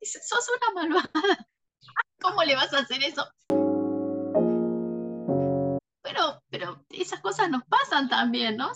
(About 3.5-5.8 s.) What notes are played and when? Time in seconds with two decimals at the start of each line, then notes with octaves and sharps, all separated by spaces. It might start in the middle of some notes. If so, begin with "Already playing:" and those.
Already playing: G#2 F#3 C#4 G#4
4.35 F3 A#3 F4 G#4 D#5
5.28 F#2 C#3 F#3